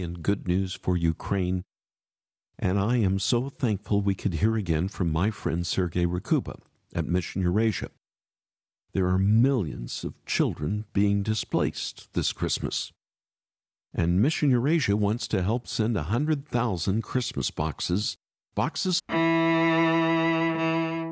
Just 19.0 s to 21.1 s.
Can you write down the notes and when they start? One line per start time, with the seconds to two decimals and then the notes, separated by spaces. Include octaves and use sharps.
19.10 E3
20.57 E3